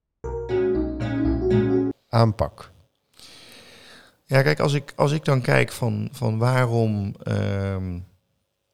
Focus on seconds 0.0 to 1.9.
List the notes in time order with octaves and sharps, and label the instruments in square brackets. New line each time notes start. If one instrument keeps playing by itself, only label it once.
[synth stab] B1 [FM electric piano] A#4
[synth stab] A#2 G#3 C#4 [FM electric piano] F#4
[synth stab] B1 [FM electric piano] D#4
[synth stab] A#2 G#3 C#4
[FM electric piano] D#4
[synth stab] B1 [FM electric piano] E4
[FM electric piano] F#4
[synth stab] A#2 G#3 C#4
[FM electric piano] F#4
G#4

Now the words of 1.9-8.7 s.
aanpak? Ja, kijk, als ik, als ik dan kijk van, van waarom um,